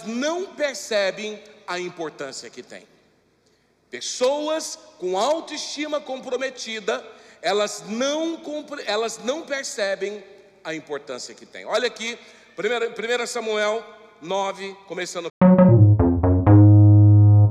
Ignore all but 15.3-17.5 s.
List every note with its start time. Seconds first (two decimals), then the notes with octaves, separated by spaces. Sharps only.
15.41 F#3
15.58 F#3
15.69 A#2
15.76 G#2
15.99 F2
16.23 F#2
16.47 G#2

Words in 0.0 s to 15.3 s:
não percebem a importância que tem. Pessoas com autoestima comprometida, elas não, elas não percebem a importância que tem. Olha aqui, 1 Samuel 9, começando